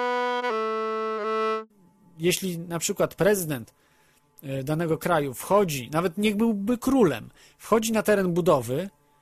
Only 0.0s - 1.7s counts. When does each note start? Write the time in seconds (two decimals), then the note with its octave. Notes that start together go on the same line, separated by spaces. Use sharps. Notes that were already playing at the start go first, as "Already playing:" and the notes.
Already playing: B3
0.42 B3
0.51 A3
1.18 G#3
1.24 A3